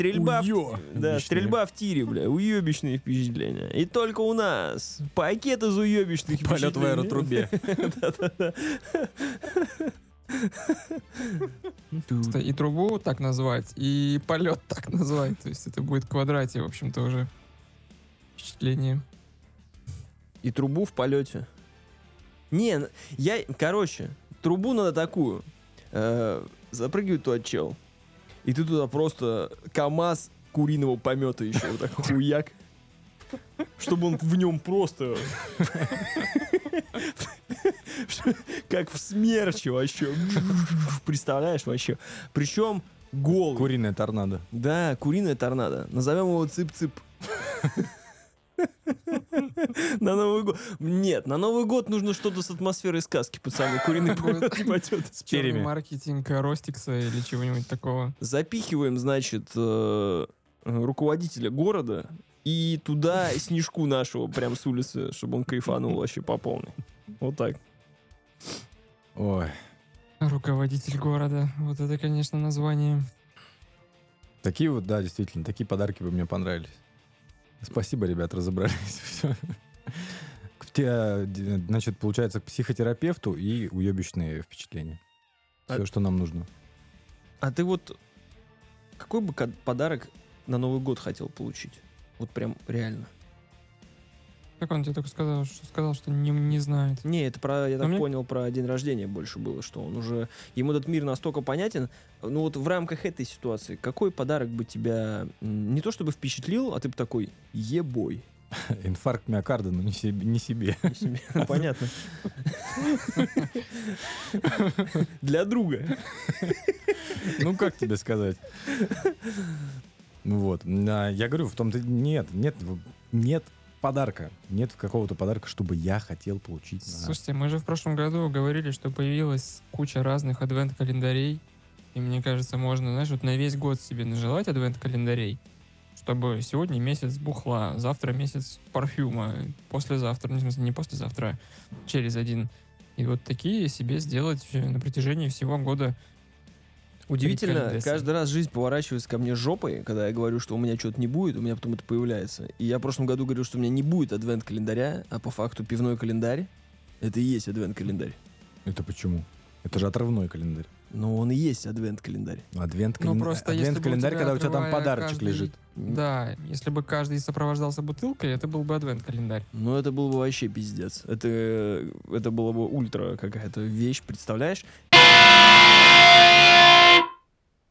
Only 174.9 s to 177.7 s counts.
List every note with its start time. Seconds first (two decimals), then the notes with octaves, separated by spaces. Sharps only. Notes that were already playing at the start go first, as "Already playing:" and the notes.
174.93 F4 B4